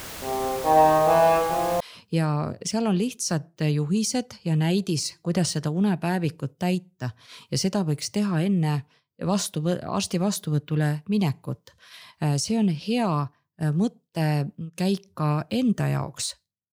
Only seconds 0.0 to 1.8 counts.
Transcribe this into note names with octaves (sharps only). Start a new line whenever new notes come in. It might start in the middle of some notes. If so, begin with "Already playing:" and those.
C3
D#3
E3
F3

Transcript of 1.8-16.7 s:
Ja seal on lihtsad juhised ja näidis, kuidas seda unepäevikut täita. Ja seda võiks teha enne vastu, arsti vastuvõtule minekut. see on hea mõte mõttekäik ka enda jaoks.